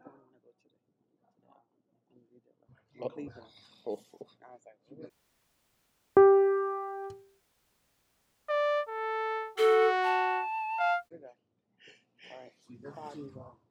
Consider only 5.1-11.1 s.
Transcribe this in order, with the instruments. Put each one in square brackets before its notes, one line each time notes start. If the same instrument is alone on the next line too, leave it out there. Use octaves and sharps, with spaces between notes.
[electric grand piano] G4
[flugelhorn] D5
A4
[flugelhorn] F#4 [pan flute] A4
[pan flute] A5
[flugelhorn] F5